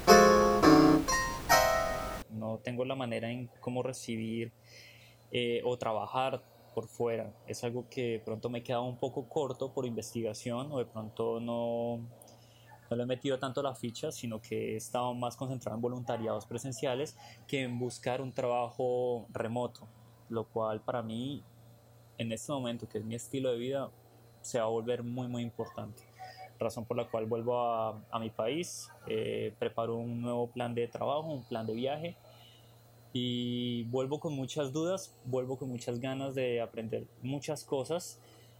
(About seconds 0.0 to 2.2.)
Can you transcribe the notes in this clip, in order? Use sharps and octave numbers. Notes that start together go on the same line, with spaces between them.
F3 G#3 F#4 G#4 A4
F#2 D3 D#3
C5 A#5
C5 D#5 E5 F#5 G5 A#5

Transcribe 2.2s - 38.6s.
No tengo la manera en cómo recibir eh, o trabajar por fuera. Es algo que pronto me queda un poco corto por investigación o de pronto no, no le he metido tanto la ficha, sino que he estado más concentrado en voluntariados presenciales que en buscar un trabajo remoto, lo cual para mí en este momento, que es mi estilo de vida, se va a volver muy muy importante. Razón por la cual vuelvo a, a mi país, eh, preparo un nuevo plan de trabajo, un plan de viaje y vuelvo con muchas dudas, vuelvo con muchas ganas de aprender muchas cosas.